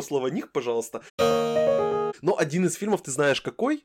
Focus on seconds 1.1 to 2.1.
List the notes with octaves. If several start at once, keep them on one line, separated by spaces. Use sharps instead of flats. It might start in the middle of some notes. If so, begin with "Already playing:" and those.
D#3 A#3 D#4 C#5
C#5
D#5
C#5
G#4
G#4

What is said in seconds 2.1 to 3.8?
Но один из фильмов ты знаешь какой?